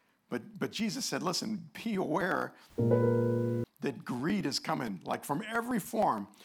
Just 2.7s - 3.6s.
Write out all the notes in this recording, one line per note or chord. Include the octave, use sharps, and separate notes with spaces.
A#2 G#3 A#4
B4
A#4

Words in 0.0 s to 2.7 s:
But, but Jesus said, Listen, be aware